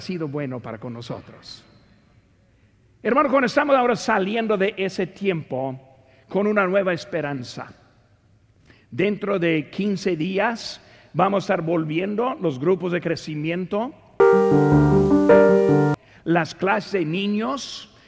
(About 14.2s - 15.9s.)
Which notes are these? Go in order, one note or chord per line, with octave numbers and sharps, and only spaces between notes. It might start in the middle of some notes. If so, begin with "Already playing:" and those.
Already playing: G4 A#4
G3
D3
D2
G3
D4
G3 A#4 D5
G3
D3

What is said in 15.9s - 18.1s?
las clases de niños,